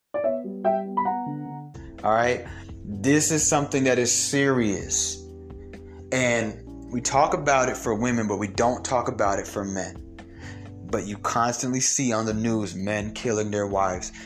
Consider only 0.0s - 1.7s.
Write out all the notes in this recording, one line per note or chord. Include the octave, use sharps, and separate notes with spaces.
D5
B3 C#5 E5
G3
G3 E5 G5
B3
B5
B3 F#5 A#5
D3
D3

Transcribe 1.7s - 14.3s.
All right. This is something that is serious. And we talk about it for women, but we don't talk about it for men. But you constantly see on the news men killing their wives,